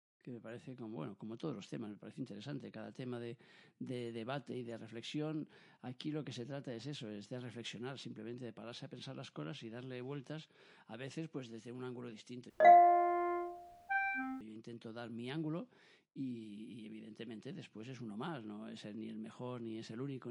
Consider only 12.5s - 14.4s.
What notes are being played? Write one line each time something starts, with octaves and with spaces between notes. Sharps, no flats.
F4 D#5 F5
G5
C4